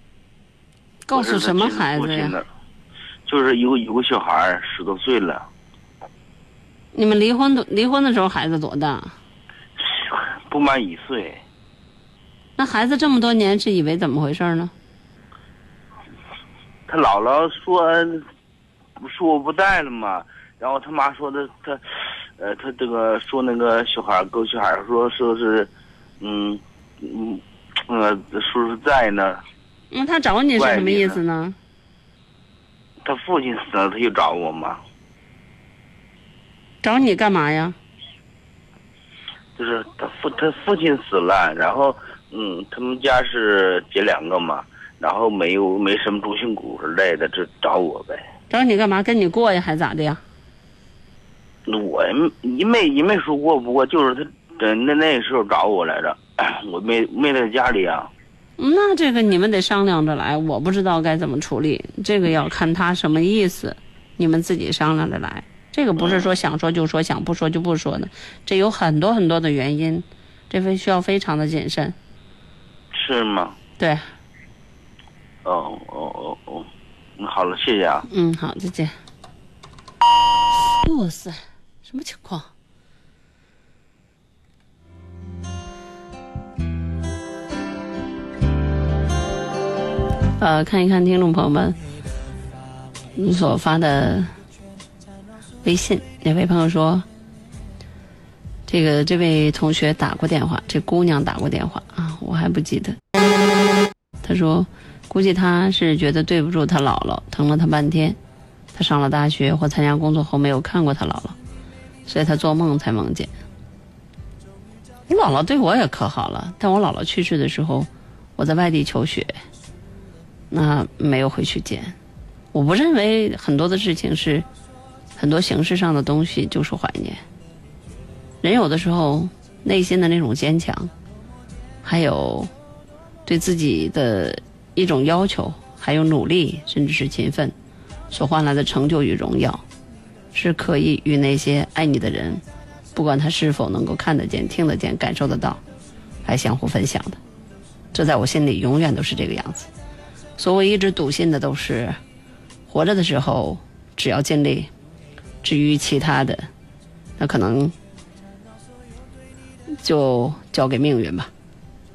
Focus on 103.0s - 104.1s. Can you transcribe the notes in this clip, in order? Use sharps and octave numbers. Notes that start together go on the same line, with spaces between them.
G3 G#4